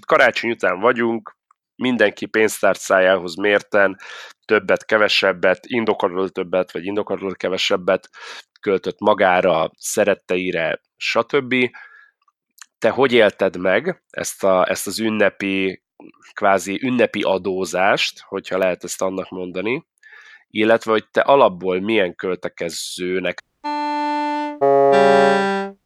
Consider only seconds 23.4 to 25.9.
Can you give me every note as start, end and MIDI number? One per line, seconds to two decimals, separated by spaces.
23.65 24.55 62
24.62 25.41 49
24.93 25.67 55